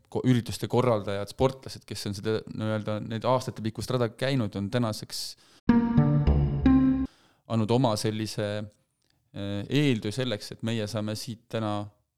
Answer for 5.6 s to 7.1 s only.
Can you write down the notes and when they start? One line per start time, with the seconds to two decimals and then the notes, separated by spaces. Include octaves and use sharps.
5.69 A#3
5.97 D3
6.27 C#2
6.66 C4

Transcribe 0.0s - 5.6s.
ürituste korraldajad, sportlased, kes on seda nii-öelda need aastatepikkust rada käinud, on tänaseks